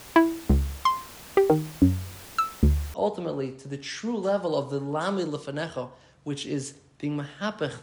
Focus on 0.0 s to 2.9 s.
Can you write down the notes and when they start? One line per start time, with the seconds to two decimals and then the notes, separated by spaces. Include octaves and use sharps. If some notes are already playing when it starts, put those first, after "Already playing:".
0.16 E4
0.49 C#2
0.85 C6
1.37 G4
1.50 D#3
1.82 F#2
2.38 E6
2.63 D2